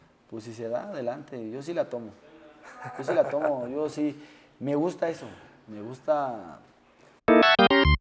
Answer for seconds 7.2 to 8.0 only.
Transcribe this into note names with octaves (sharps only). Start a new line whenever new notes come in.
A#3 D#4 E4 A4
E5 F#5 A5 C#6 E6 G#6
G3 A#3 F5 G5 D#6 G6
C#4 G4 A#5 C6
D2 C6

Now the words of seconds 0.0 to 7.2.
Pues si se da, adelante, yo sí la tomo. Yo sí la tomo, yo sí, me gusta eso, me gusta,